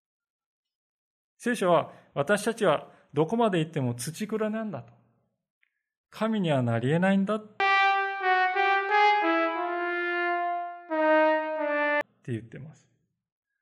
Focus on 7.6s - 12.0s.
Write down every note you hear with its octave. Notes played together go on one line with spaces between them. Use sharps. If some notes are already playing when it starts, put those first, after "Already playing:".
Already playing: G4
F#4
G4
G#4
E4
F4
D#4
D4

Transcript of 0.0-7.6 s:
聖書は私たちはどこまで行っても土蔵なんだと。神にはなり得ないんだっ